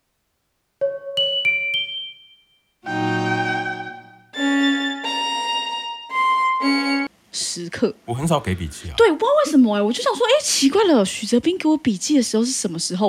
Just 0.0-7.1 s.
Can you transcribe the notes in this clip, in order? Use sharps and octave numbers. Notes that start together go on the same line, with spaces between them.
C#5
F#7
D7
G7
A#2 F#3 D#4 G5
C#4 A6
A#5
C6
C#4 C#7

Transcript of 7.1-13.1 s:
时刻。我很少给笔记啊，对，我不知道为什么哎、我就想说，哎，奇怪了，许哲斌给我笔记的时候是什么时候？